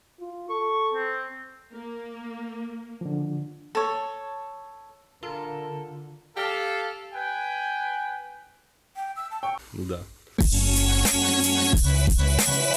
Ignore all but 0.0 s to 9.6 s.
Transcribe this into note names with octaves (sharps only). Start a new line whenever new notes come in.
F4
A4 C#6
C4
A#3
D3 F3
A4 C#5
D3 F4 A4 A#4
G4 A4 F5
B4 G5 G#5
G5
E6
A5
G5 C#6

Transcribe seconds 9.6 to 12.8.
Да.